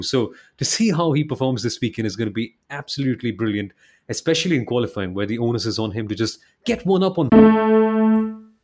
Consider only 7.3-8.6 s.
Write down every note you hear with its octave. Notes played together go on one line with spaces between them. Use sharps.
A3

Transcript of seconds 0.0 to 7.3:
So to see how he performs this weekend is going to be absolutely brilliant, especially in qualifying, where the onus is on him to just get one up on